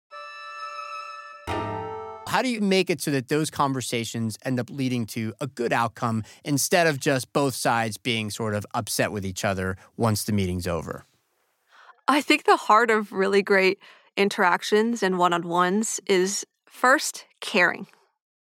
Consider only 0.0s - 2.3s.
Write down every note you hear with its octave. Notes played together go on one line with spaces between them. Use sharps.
D5 E6
F2 G#2 A3 G4 A4 D#5 A#5